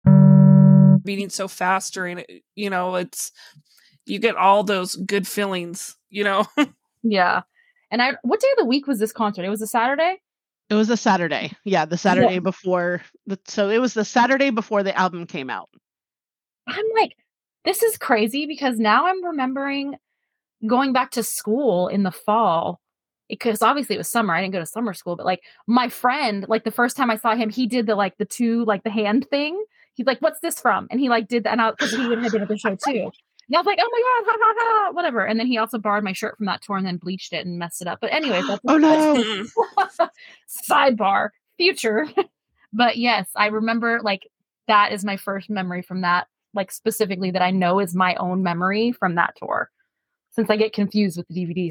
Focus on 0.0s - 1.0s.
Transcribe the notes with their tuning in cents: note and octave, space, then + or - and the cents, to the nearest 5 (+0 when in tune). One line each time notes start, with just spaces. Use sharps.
D3 -5 G3 -40